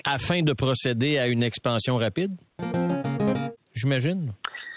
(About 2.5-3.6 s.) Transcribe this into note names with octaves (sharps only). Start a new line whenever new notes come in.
F3 A#3
F3 C4
C#3 C#4
C#3 A#3
C#3 G#3
C4
C#3 A#3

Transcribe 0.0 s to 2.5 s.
Afin de procéder à une expansion rapide,